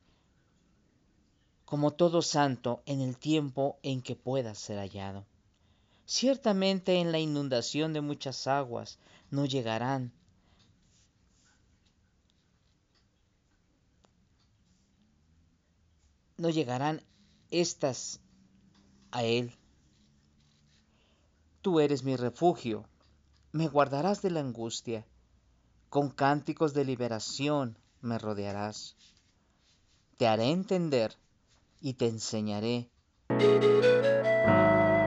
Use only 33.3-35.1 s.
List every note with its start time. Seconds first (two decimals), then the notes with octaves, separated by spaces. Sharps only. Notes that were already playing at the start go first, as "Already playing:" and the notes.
Already playing: B2 F#3 A3 C#4 E4
33.40 G#4
33.61 G#4
33.82 B4
34.03 C#5
34.23 E5
34.44 G#1 G#2 F#3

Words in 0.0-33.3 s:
como todo santo, en el tiempo en que puedas ser hallado. Ciertamente en la inundación de muchas aguas no llegarán no llegarán estas a él. Tú eres mi refugio, me guardarás de la angustia, con cánticos de liberación me rodearás. Te haré entender y te enseñaré